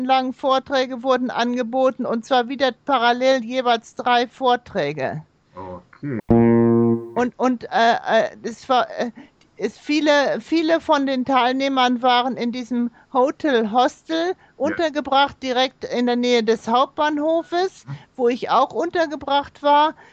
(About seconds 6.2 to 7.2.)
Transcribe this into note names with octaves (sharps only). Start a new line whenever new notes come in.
A#2